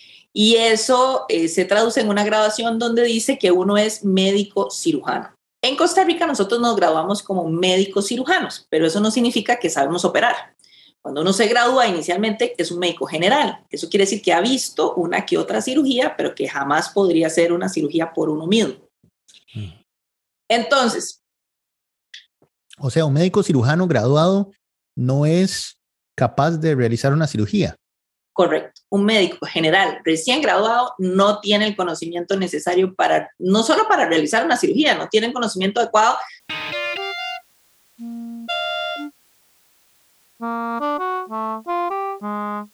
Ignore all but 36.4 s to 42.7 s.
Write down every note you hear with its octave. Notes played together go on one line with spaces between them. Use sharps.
D3 D#4
F4 D5
G4 F5
F#5
A#3
D#5 F5
D4
A#3
D4
F#4
A3
F4
G4
G#3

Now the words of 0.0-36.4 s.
y eso eh, se traduce en una graduación donde dice que uno es médico cirujano. En Costa Rica nosotros nos graduamos como médicos cirujanos, pero eso no significa que sabemos operar. Cuando uno se gradúa inicialmente es un médico general. Eso quiere decir que ha visto una que otra cirugía, pero que jamás podría ser una cirugía por uno mismo. Mm. Entonces. O sea, un médico cirujano graduado no es capaz de realizar una cirugía. Correcto. Un médico general recién graduado no tiene el conocimiento necesario para, no solo para realizar una cirugía, no tiene el conocimiento adecuado